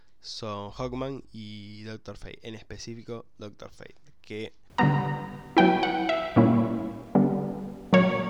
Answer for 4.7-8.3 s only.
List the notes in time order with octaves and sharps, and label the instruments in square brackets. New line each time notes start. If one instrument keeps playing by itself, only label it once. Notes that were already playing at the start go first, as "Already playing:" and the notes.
[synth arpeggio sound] D3 G3 B3 A#5
F#3 B3 E4 G5
F#5
E5
A#2 G3 A#3 C#4 E4
D3 G3 B3
A#2 F#3 A#3 C#5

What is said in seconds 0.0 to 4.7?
son Hawkman y Doctor Fate, en específico Doctor Fate, que